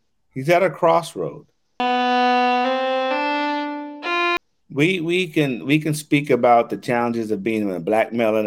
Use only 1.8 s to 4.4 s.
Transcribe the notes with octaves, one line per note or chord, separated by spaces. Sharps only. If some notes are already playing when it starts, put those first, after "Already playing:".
Already playing: B3
C4
D4
F4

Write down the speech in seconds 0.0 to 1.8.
He's at a crossroad.